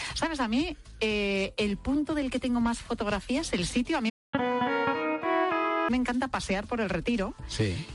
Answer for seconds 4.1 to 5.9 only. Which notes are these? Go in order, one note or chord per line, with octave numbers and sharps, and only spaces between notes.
C#4
B3 B4
B3
C#4 A#4
C#4
D#4
E4 F#4
E4 G#4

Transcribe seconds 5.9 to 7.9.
me encanta pasear por el retiro Sí.